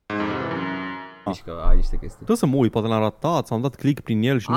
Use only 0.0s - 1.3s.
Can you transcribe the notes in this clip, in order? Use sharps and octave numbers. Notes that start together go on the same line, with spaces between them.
G#2
F2
C3
E3
F#2